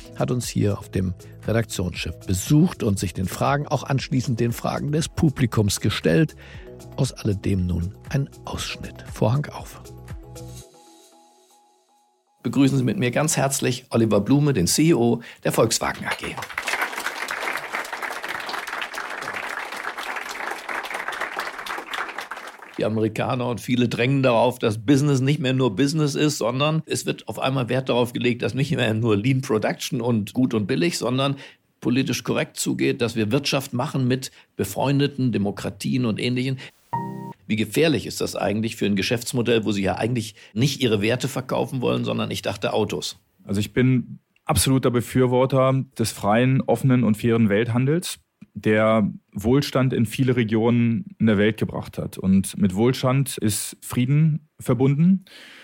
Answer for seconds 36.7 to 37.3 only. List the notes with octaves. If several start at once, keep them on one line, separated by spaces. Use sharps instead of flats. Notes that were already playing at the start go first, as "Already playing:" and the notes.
C3 E3 G3 A#5